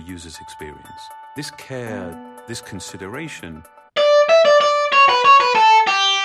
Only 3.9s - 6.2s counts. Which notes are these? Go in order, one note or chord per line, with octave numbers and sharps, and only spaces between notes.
D5
E5
D5
D5
C#5
B4
C#5
B4
A4
G4